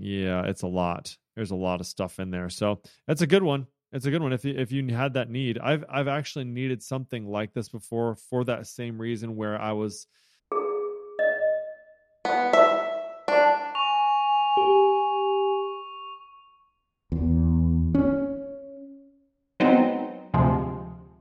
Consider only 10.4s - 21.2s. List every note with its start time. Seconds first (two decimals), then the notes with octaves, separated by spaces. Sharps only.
10.52 G#4
11.19 D#5
12.25 B3
12.53 E5
13.28 D4
13.75 G#5 C#6 F7
14.57 G4
17.12 E2
17.95 C#4
19.60 F#3 G#3 B3 C4 D#4
20.34 D2 C3 F3 G#3